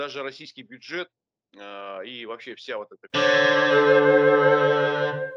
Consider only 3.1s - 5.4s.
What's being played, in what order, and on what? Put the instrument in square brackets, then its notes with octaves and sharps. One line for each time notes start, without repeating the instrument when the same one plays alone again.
[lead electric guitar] D3 [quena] C5 [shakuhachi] C#5
[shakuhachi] A4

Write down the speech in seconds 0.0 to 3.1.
даже российский бюджет э, и вообще вся вот эта